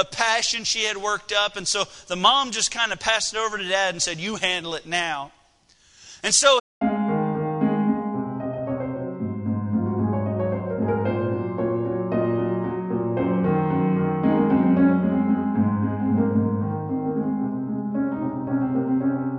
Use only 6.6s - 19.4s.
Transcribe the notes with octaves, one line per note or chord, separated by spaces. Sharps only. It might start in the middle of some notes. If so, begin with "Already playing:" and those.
G#3 F5
D#3
D#3
G#3
G#3
C3
C3 D#5
D#5
C3 C#5
C5
F#3
G#2
G#2
G#2 F4
F#4
G#2 G#4
C#5
F#3 D#5
C#5
F#3 C5
A#4
G#2 G#4
A#4
A#2 C5
F#3
A#2 C#5
F#3
A#2 D#5
F#3
F#3
A#2
F#2 C5
D#3
F#2
D#3
G#3 D#4
A#3
F#2 C4
C4
F#2 C#4
G#3
C4
G#3
G#2
G#3
C4
G#2
A#3
G#2
D#3
D#3 C4
A#3
G#3
C4
C3
G#3
G#3 C#4
D#4
C3
D#4
C3 C#4
C4
C3 A#3
C4
C3 C#4